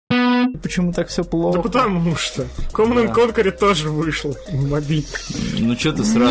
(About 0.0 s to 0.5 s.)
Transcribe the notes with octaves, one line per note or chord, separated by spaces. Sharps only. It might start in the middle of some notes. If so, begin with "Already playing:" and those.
B3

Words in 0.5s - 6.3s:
почему так все плохо. Да потому что Command да. Conquer тоже вышел мобильник. Ну что ты сразу...